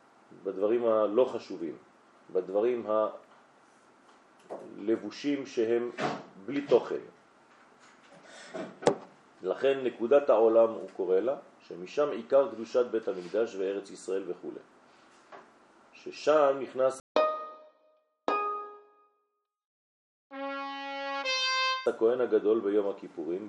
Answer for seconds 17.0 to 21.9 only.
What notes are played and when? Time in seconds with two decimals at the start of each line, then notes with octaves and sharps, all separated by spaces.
17.16 D#5
18.28 G#4
20.32 C#4
21.24 C5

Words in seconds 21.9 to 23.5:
הכהן הגדול ביום הכיפורים,